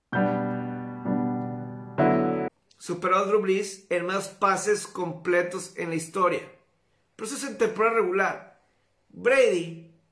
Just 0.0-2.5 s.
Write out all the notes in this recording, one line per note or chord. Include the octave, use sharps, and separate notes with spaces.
B2 G3 B3 D4 G6
B2 G3 B3 D4
D3 F#3 B3 E4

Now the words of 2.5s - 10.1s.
superó a Drew en más pases completos en la historia. Pero eso es en temporada regular. Brady